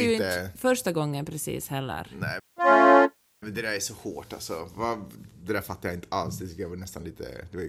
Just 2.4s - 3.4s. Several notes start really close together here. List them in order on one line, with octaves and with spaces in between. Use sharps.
F4 C#4 A3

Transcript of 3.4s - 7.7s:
men det där är så hårt alltså. Det där fattar jag inte alls. Det tycker jag var nästan lite... Det var ju